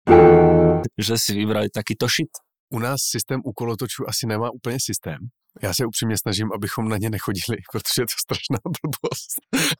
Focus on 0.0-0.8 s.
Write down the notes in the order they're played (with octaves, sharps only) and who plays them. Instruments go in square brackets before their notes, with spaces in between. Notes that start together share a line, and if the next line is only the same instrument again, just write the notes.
[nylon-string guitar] E2 D#3 F4 F#4 A4 G5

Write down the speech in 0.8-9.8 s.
že si vybrali takýto šit. U nás systém u kolotočů asi nemá úplně systém. Já se upřímně snažím, abychom na ně nechodili, protože je to strašná blbost.